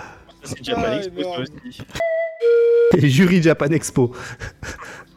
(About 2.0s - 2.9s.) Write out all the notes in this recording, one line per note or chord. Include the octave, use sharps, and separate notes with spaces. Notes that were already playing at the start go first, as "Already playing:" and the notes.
Already playing: E5
A#4